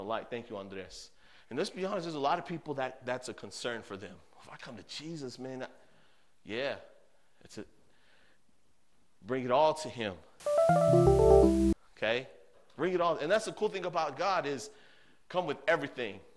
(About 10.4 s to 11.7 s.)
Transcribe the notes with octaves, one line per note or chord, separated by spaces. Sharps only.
D5
E5
E3 F5
D5
E5
C3
F4
C2 G4
A4
C2
G4
G3 E4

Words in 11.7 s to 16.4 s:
okay? Bring it all, and that's the cool thing about God is come with everything.